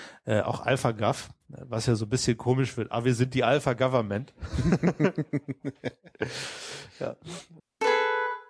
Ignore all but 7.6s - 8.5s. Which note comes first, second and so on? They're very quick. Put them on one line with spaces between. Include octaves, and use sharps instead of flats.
A4 B4 G#4